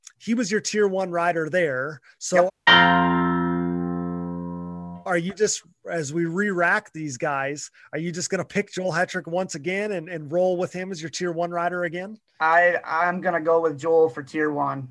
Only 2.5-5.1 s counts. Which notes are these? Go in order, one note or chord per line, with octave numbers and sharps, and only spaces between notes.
F2 C4 F4 F5 G5 A#5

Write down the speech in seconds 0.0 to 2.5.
he was your tier one rider there. So yep.